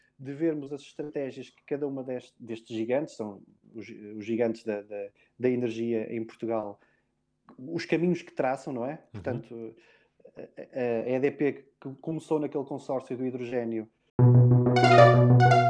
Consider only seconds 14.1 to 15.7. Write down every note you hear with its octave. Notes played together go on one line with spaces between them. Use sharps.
B2
B2
B2
B2
F#5
B2 F5
D#5
B2 D5
B2
B2
F#5
B2
F5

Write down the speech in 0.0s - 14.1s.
de vermos as estratégias que cada uma destes, destes gigantes, são os, os gigantes da, da, da, energia em Portugal, os caminhos que traçam, não é? Uhum. Portanto, a, a EDP que começou naquele consórcio do hidrogênio,